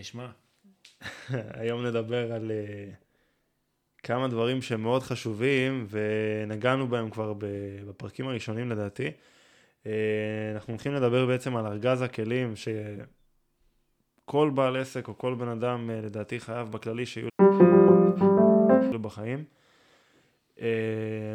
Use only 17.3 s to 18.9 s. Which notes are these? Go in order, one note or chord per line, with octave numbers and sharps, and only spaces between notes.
G3
F3
G3
F3
G3
A3
C4